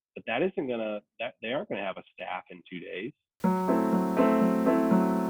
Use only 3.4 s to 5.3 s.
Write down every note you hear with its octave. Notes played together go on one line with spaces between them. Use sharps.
F#3
A3 C4 E4
F#3
A3 C4 E4
F#3
A3 C4 E4
F#3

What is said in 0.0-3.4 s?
But that isn't gonna that they aren't gonna have a staff in two days,